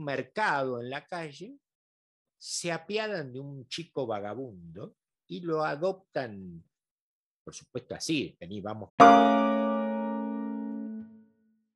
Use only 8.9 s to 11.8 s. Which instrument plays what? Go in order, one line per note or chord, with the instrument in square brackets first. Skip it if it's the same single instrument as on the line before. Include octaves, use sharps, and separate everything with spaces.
[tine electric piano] A3 F#6 [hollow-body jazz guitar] C#4 [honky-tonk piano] A#4 D6 [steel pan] F5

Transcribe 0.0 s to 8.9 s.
mercado en la calle, se apiadan de un chico vagabundo y lo adoptan, por supuesto así, vení, vamos